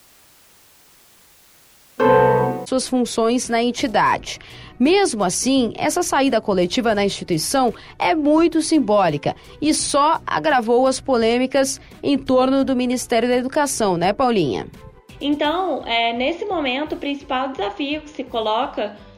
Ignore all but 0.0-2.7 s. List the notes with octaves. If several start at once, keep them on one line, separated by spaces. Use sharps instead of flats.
C2 F#3 B3 A4 C5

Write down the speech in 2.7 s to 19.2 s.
suas funções na entidade. Mesmo assim, essa saída coletiva na instituição é muito simbólica e só agravou as polêmicas em torno do Ministério da Educação, né, Paulinha? Então, é, nesse momento, o principal desafio que se coloca